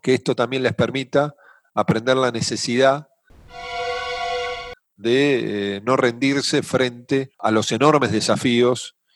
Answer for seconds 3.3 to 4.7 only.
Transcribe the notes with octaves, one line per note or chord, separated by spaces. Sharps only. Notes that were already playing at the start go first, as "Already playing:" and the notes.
B4 F5 F#5 C#6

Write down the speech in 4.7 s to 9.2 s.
de eh, no rendirse frente a los enormes desafíos